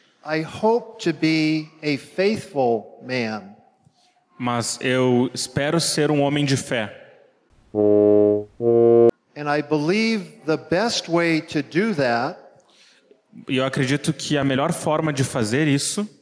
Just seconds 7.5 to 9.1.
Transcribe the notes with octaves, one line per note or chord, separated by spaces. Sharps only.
G#2
A#2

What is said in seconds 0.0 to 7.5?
I hope to be a faithful man. mas eu espero ser um homem de fé.